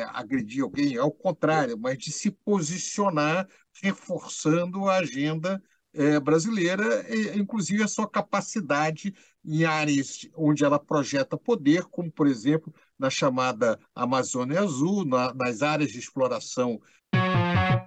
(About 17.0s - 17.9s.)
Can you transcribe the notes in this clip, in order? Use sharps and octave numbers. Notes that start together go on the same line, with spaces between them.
A#2 F#3
A2 F3
F#2 F#3
A#2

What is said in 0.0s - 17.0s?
agredir alguém, ao contrário, mas de se posicionar reforçando a agenda é, brasileira, e, inclusive a sua capacidade em áreas onde ela projeta poder, como, por exemplo, na chamada Amazônia Azul, na, nas áreas de exploração